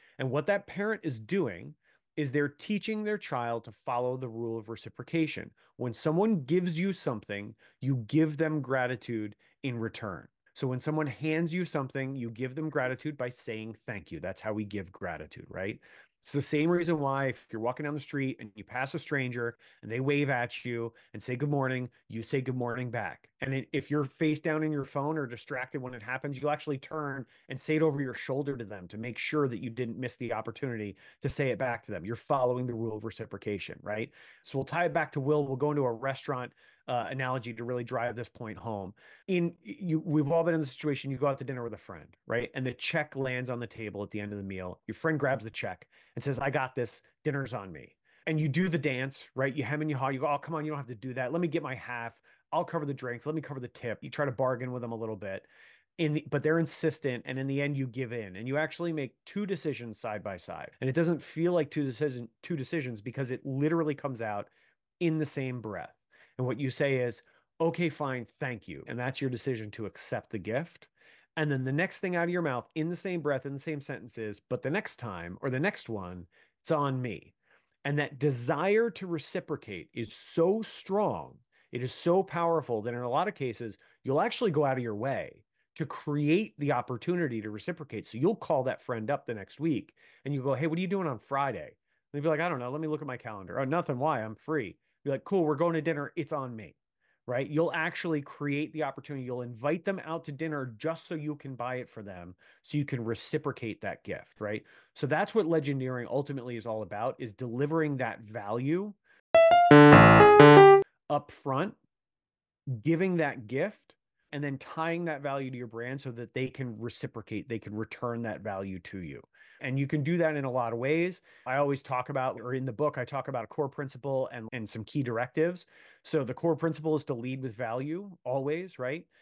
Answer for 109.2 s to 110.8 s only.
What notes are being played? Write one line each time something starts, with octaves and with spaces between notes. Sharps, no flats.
E5
F5
D3
A1
G#4
D3
G4